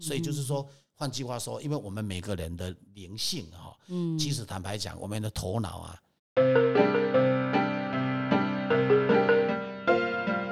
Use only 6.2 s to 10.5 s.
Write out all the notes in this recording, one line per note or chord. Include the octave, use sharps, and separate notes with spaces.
C3 C5
A#4
G3 D4 G4 G#4
A#4
C3 C5
G3 D4 G4
C3
G3 D4 G4
C3 A#4
G#4
G3 D4 G4 A#4
A#4
G3
A#3 F4 C5 F5
G3